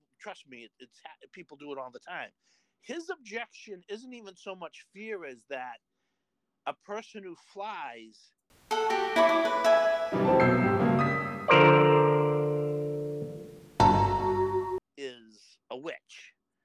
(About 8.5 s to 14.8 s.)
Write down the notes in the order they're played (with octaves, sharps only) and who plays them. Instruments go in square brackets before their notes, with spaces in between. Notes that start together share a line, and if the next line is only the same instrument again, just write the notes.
[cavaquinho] A4 F#5
F#4 G4
E4 C#5 B5 D6
D6
B4
E5 G#5
[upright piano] F#2 C3 E3 G3 D#4
F1 F#3 C4 C5 A5
B1 B2 F#3 E6 G6 C7
G#2 G4
G2 C#3 A#3
D#6 E6 B6
[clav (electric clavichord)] D3 F3 A#4 C5 D5
[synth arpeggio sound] G1 [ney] F#4 [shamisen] A4 [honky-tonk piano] A#5